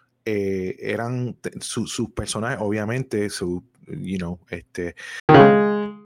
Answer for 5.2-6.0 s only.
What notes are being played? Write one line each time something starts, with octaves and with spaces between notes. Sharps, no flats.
D#3
C#3
G#3